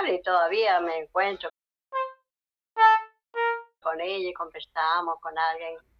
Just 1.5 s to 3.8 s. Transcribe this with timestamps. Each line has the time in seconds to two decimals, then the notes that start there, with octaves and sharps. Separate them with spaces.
1.94 C5
2.78 A4
3.35 A#4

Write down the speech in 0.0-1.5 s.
vez todavía me encuentro